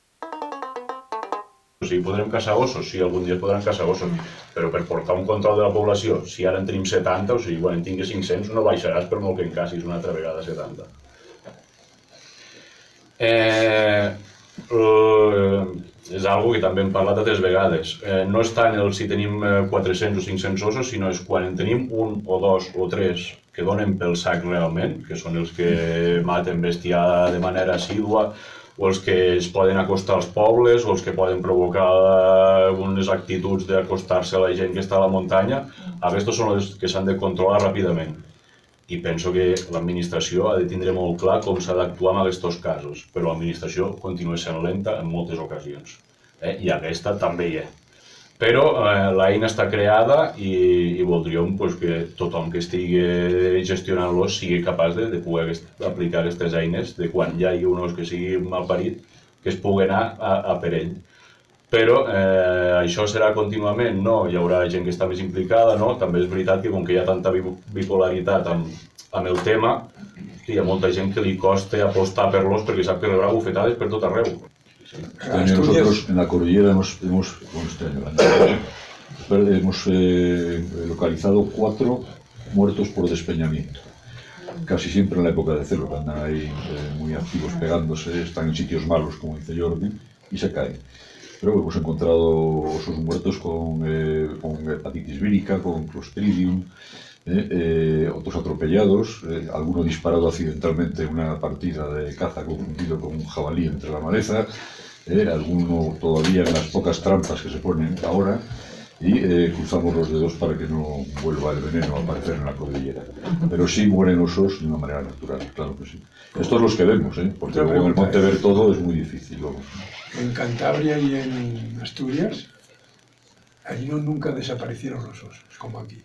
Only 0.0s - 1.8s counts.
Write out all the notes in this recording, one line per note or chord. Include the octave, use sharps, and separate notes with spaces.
E4
D#4
D4
C#4
C4
B3
C4
A3
G3
G#3